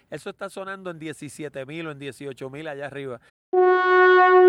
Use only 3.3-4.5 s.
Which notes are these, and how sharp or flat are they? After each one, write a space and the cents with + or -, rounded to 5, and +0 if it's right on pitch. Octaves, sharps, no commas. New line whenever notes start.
F#4 -15